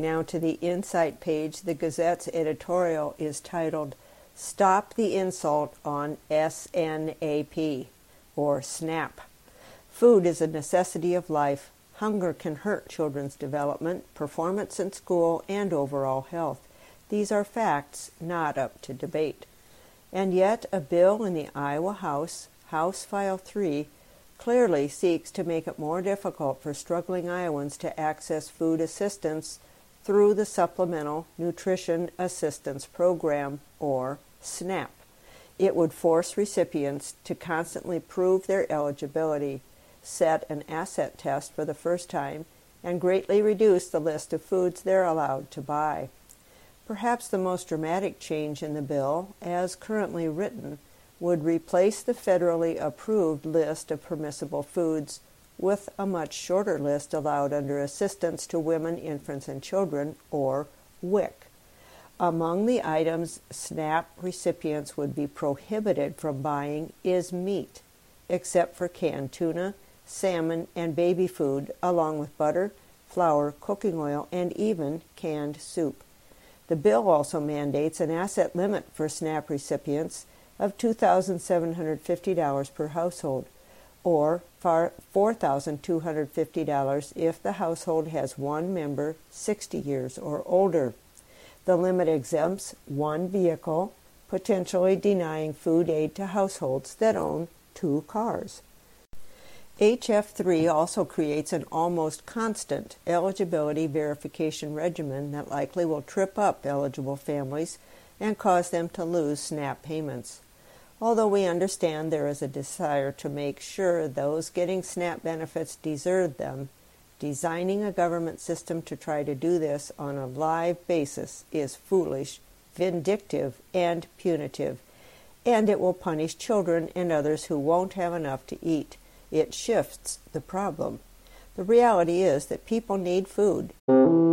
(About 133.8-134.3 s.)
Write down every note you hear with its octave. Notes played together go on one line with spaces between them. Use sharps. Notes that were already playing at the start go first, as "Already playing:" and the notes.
C3
E3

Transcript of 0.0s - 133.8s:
now to the Insight page, the Gazette's editorial is titled Stop the Insult on SNAP, or SNAP. Food is a necessity of life. Hunger can hurt children's development, performance in school, and overall health. These are facts not up to debate. And yet, a bill in the Iowa House, House File 3, clearly seeks to make it more difficult for struggling Iowans to access food assistance through the Supplemental Nutrition Assistance Program, or SNAP. It would force recipients to constantly prove their eligibility set an asset test for the first time, and greatly reduce the list of foods they're allowed to buy. Perhaps the most dramatic change in the bill, as currently written, would replace the federally approved list of permissible foods with a much shorter list allowed under Assistance to Women, Infants, and Children, or WIC. Among the items SNAP recipients would be prohibited from buying is meat, except for canned tuna, salmon, and baby food, along with butter, flour, cooking oil, and even canned soup. The bill also mandates an asset limit for SNAP recipients of $2,750 per household, or $4,250 if the household has one member 60 years or older. The limit exempts one vehicle, potentially denying food aid to households that own two cars. HF3 also creates an almost constant eligibility verification regimen that likely will trip up eligible families and cause them to lose SNAP payments. Although we understand there is a desire to make sure those getting SNAP benefits deserve them, designing a government system to try to do this on a live basis is foolish, vindictive, and punitive, and it will punish children and others who won't have enough to eat it shifts the problem. The reality is that people need food,